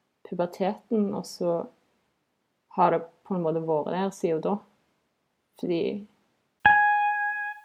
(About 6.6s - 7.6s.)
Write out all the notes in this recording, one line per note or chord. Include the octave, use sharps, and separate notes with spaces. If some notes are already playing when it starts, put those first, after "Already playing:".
G#5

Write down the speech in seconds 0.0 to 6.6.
puberteten, og så har det på en måte vært der siden da. Fordi